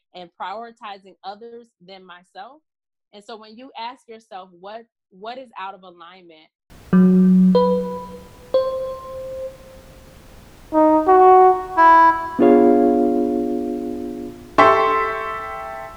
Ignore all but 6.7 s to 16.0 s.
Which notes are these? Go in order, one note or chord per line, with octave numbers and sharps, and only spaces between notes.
F#3
B4
C5
D#4
F#4
E4
B3 D4 F4 G#4 C#5 F5
G4 A4 E5 C6 C#6